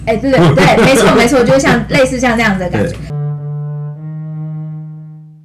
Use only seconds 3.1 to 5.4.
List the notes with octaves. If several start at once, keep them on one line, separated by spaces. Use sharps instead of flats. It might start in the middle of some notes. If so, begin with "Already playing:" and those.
Already playing: D3
D3
D#3